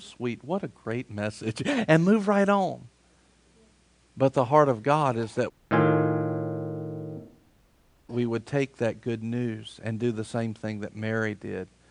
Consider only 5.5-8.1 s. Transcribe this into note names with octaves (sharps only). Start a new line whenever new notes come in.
A2 D#3 F4 G#5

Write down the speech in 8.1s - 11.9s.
we would take that good news and do the same thing that Mary did